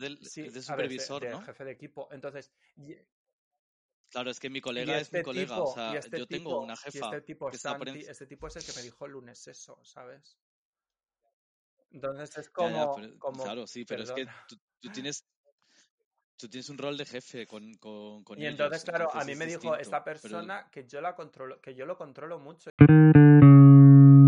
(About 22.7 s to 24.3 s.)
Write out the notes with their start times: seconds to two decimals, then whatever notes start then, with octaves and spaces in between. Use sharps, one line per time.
22.81 D3
22.89 D#3
23.15 D3
23.42 C#3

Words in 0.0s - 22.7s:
del, sí, es de a ver, de, supervisor, jefe de equipo. Entonces, y- Claro, es que mi colega es mi este colega. tipo, O sea, este yo tengo una y jefa este tipo que Santi, este tipo es el que me dijo el lunes eso, ¿sabes? Entonces es Ya, ya, como, pero- como, claro, sí, pero es que tú tienes tú tienes un rol de jefe con, con, con Y entonces, ellos, claro, a mí me dijo esta pero- persona que yo la controlo, que yo lo controlo mucho.